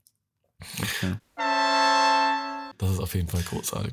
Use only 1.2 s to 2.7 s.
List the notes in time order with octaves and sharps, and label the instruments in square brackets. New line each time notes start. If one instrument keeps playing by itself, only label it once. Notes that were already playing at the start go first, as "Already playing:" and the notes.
[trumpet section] C#4 C5 E5 A5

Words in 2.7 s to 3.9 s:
Das ist auf jeden Fall großartig.